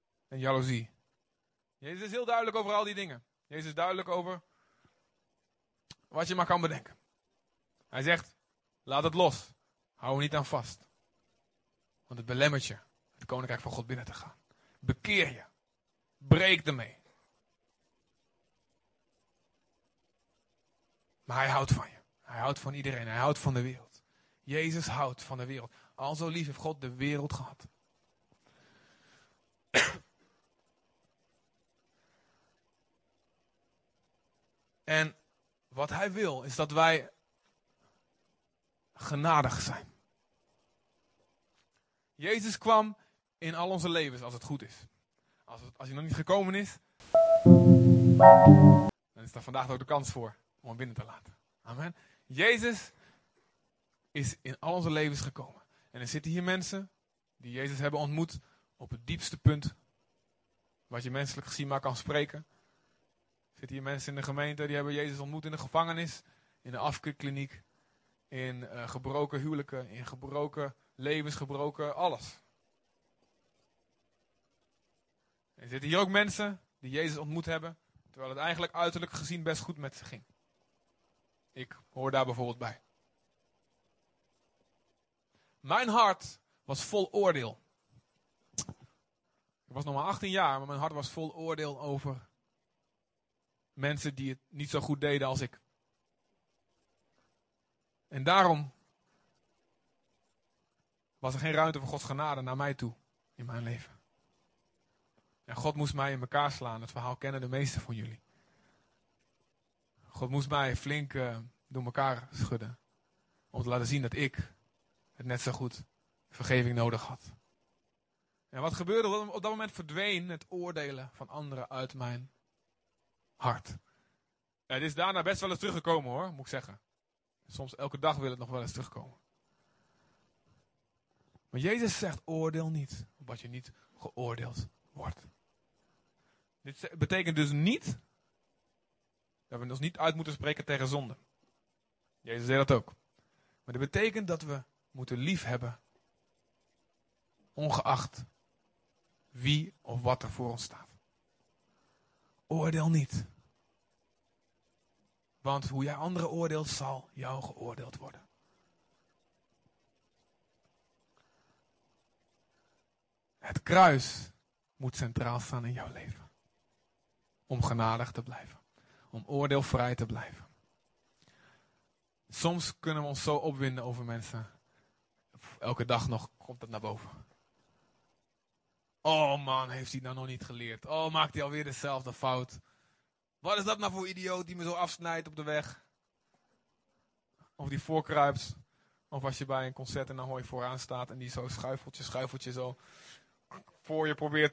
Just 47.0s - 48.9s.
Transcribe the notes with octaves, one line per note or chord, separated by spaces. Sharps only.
E5
G#2 B2 F3 F#3 C4
C#5 E5 F#5 G5 A#5
G#2 D3 G3 D4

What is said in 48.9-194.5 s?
dan is er vandaag ook de kans voor om hem binnen te laten. Amen. Jezus is in al onze levens gekomen. En er zitten hier mensen die Jezus hebben ontmoet op het diepste punt wat je menselijk gezien maar kan spreken. Zitten hier mensen in de gemeente die hebben Jezus ontmoet in de gevangenis, in de afkeerkliniek, in uh, gebroken huwelijken, in gebroken levens, gebroken alles. Er zitten hier ook mensen die Jezus ontmoet hebben, terwijl het eigenlijk uiterlijk gezien best goed met ze ging. Ik hoor daar bijvoorbeeld bij. Mijn hart was vol oordeel. Ik was nog maar 18 jaar, maar mijn hart was vol oordeel over mensen die het niet zo goed deden als ik. En daarom was er geen ruimte voor Gods genade naar mij toe in mijn leven. En God moest mij in elkaar slaan. Het verhaal kennen de meesten van jullie. God moest mij flink uh, door elkaar schudden. Om te laten zien dat ik het net zo goed vergeving nodig had. En wat gebeurde? Op dat moment verdween het oordelen van anderen uit mijn hart. Het is daarna best wel eens teruggekomen hoor, moet ik zeggen. Soms elke dag wil het nog wel eens terugkomen. Maar Jezus zegt oordeel niet, omdat je niet geoordeeld wordt. Dit betekent dus niet dat we ons niet uit moeten spreken tegen zonde. Jezus zei dat ook. Maar dit betekent dat we moeten lief hebben, ongeacht wie of wat er voor ons staat. Oordeel niet. Want hoe jij anderen oordeelt, zal jou geoordeeld worden. Het kruis moet centraal staan in jouw leven. Om genadig te blijven. Om oordeelvrij te blijven. Soms kunnen we ons zo opwinden over mensen. Elke dag nog komt dat naar boven. Oh man, heeft hij nou nog niet geleerd? Oh, maakt hij alweer dezelfde fout? Wat is dat nou voor idioot die me zo afsnijdt op de weg? Of die voorkruipt. Of als je bij een concert hoor je vooraan staat en die zo schuifeltje, schuifeltje zo voor je probeert